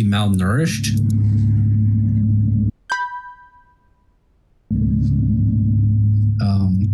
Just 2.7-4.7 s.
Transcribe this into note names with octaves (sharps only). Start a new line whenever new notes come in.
B5 G6